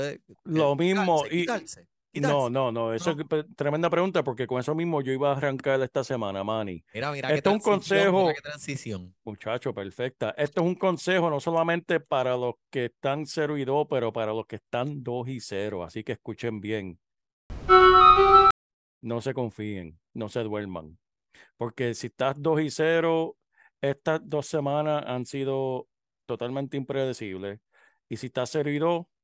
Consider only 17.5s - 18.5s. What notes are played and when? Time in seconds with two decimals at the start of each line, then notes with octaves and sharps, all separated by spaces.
17.69 F#4 E6
17.93 E6
18.01 D#6
18.17 G4
18.32 E6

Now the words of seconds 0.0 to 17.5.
Lo mismo, quitarse, y quitarse, no, quitarse. no, no, eso No. es tremenda pregunta, porque con eso mismo yo iba a arrancar esta semana, Manny. Mira, mira Esto es un transición, mira consejo, qué transición. muchacho, perfecta. Esto es un consejo no solamente para los que están 0 y 2, pero para los que están 2 y 0. Así que escuchen bien,